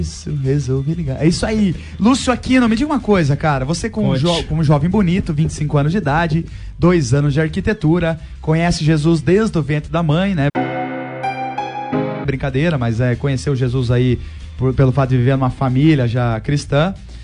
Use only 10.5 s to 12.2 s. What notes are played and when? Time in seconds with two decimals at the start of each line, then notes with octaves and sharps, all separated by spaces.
10.55 C2 C3 E3 F#5
11.23 G5
11.58 G#5
11.92 C3 D#3 G#3 C4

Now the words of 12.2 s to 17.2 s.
Brincadeira, mas é, conheceu Jesus aí por- pelo fato de viver numa família já cristã.